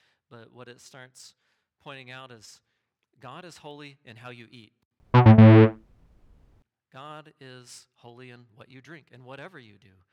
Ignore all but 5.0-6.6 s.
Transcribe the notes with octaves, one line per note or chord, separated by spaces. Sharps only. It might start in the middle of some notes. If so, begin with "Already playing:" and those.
B2
A2
A2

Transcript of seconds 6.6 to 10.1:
God is holy in what you drink and whatever you do.